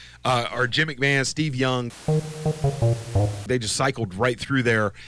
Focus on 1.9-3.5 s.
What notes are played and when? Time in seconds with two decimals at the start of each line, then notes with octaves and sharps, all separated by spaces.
2.08 D#3
2.46 D#3
2.64 C#3
2.82 A#2
3.15 G2
3.20 G#2